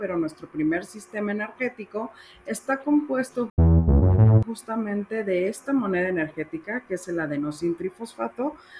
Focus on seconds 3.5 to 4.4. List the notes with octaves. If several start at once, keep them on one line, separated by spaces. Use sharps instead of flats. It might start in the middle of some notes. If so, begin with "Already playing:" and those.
E2
C#2
F#2
A2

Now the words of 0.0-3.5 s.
pero nuestro primer sistema energético está compuesto